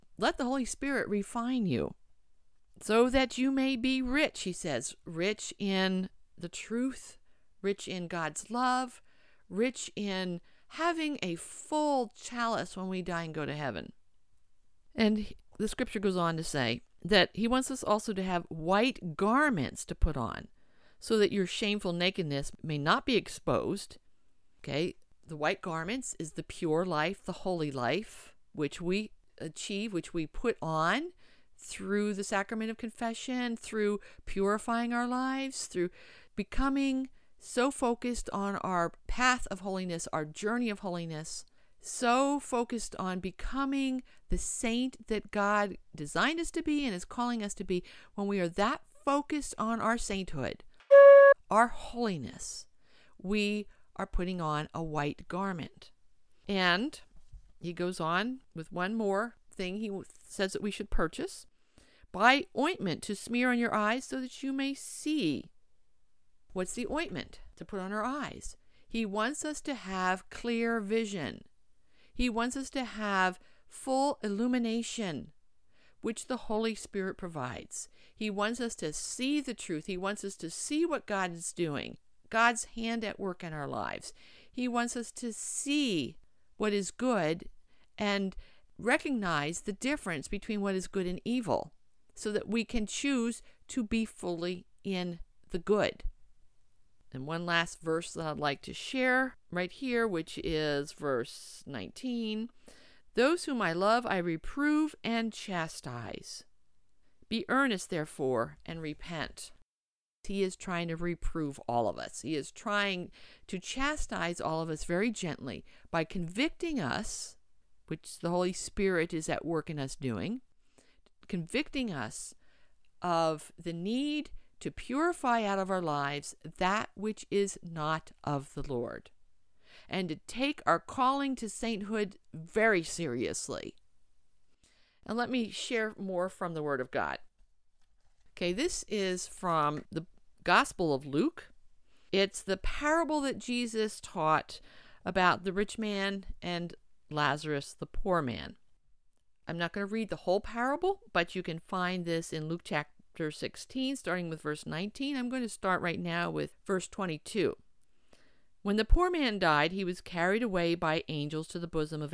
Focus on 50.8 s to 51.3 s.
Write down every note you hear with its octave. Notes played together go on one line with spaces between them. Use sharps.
C#5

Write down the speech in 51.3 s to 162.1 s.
our holiness, we are putting on a white garment. And he goes on with one more thing he says that we should purchase. Buy ointment to smear on your eyes so that you may see. What's the ointment to put on our eyes? He wants us to have clear vision. He wants us to have full illumination, which the Holy Spirit provides. He wants us to see the truth. He wants us to see what God is doing, God's hand at work in our lives. He wants us to see what is good and recognize the difference between what is good and evil so that we can choose to be fully in the good. And one last verse that I'd like to share right here, which is verse 19 Those whom I love, I reprove and chastise. Be earnest, therefore, and repent. He is trying to reprove all of us. He is trying to chastise all of us very gently by convicting us, which the Holy Spirit is at work in us doing, convicting us of the need to purify out of our lives that which is not of the Lord, and to take our calling to sainthood very seriously. And let me share more from the Word of God. Okay, this is from the Gospel of Luke. It's the parable that Jesus taught about the rich man and Lazarus, the poor man. I'm not going to read the whole parable, but you can find this in Luke chapter 16, starting with verse 19. I'm going to start right now with verse 22. When the poor man died, he was carried away by angels to the bosom of